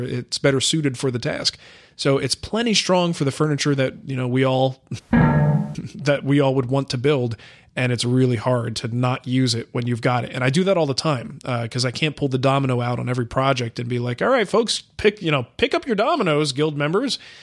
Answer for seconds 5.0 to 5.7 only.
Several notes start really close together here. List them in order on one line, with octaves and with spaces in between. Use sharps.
A#3 E3 D3 G#3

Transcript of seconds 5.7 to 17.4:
that we all would want to build, and it's really hard to not use it when you've got it. And I do that all the time because I can't pull the domino out on every project and be like, "All right, folks, pick you know pick up your dominoes, guild members."